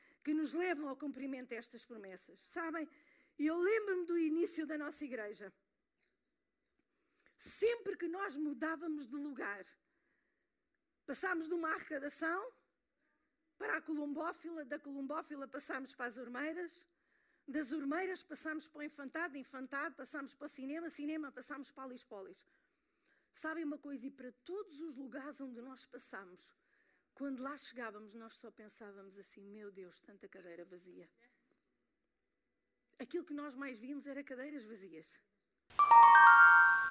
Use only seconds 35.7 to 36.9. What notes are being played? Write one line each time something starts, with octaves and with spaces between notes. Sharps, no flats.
D6
A#5
C#6
G6
F6